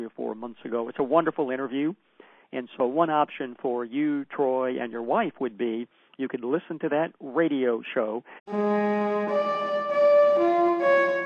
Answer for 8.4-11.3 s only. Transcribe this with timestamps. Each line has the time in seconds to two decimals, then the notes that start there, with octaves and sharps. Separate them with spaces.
8.50 G#3
9.30 D5
9.90 D5
10.39 F4
10.81 C#5